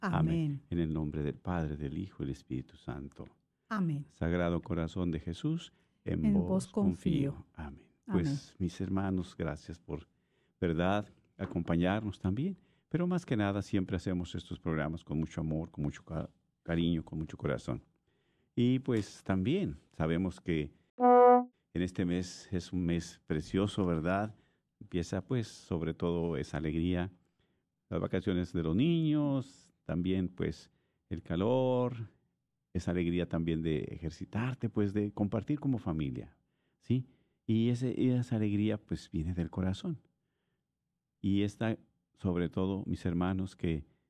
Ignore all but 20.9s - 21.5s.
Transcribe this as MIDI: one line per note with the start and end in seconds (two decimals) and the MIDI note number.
21.00 21.37 59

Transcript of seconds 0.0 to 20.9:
Amén. En el nombre del Padre, del Hijo y del Espíritu Santo. Amén. Sagrado Corazón de Jesús, en, En vos, confío. confío. Amén. Amén. Pues mis hermanos, gracias por, verdad, acompañarnos también. Pero más que nada, siempre hacemos estos programas con mucho amor, con mucho ca- cariño, con mucho corazón. Y pues también sabemos que